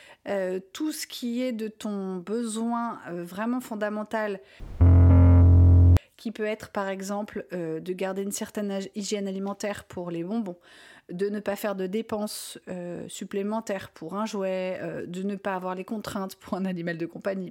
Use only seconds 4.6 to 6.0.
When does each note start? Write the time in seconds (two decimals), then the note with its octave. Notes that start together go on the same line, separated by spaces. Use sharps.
4.81 F2 C3
5.10 C4